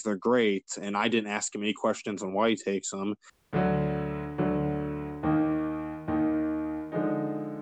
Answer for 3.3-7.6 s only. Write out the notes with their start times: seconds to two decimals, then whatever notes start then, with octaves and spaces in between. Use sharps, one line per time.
3.53 D2 D3 F#3
4.38 D2 D3 F#3
5.23 D#2 D#3 A#3 D#4
6.08 D#2 D#3 A#3 D#4
6.92 D3 F3 G#3 D#4